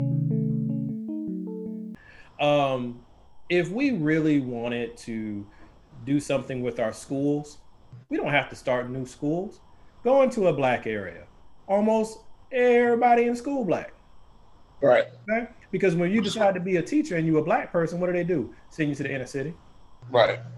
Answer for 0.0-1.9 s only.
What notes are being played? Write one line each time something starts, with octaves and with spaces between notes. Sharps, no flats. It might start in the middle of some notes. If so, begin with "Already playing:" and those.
Already playing: C3 D#3 A3 C#4
D#3
A3
C3
C#4
A3
D#4
F#3
A4
A3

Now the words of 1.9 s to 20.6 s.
Um, if we really wanted to do something with our schools, we don't have to start new schools. Go into a black area. Almost everybody in school black. Right, Okay? Because when you decide to be a teacher and you're a black person, what do they do? Send you to the inner city, right.